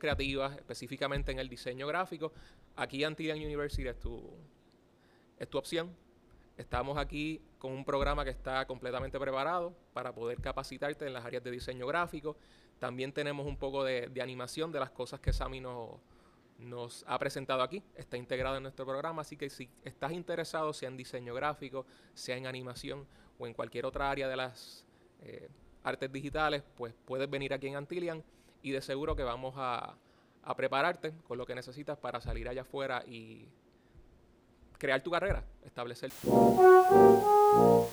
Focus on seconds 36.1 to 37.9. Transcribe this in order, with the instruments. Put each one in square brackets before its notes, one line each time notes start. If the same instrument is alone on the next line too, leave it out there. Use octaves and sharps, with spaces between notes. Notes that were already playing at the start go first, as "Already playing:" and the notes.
[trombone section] C#2 B2 G3 A#3
F#4
A1 A2 F#3 A#3 G4
G#4
A#1 A#2 F3 A#3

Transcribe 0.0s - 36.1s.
creativas, específicamente en el diseño gráfico, aquí Antillean University es tu, es tu opción. Estamos aquí con un programa que está completamente preparado para poder capacitarte en las áreas de diseño gráfico. También tenemos un poco de, de animación de las cosas que Sami nos, nos ha presentado aquí, está integrado en nuestro programa, así que si estás interesado, sea en diseño gráfico, sea en animación o en cualquier otra área de las eh, artes digitales, pues puedes venir aquí en Antillian y de seguro que vamos a, prepararte con lo que necesitas para salir allá afuera y crear tu carrera, establecer